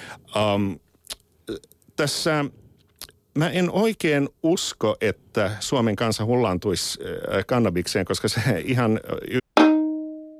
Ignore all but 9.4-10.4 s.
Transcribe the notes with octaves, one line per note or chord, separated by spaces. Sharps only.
D#4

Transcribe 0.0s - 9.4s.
Um, tässä mä en oikein usko, että Suomen kansa hullaantuisi äh, kannabikseen, koska se ihan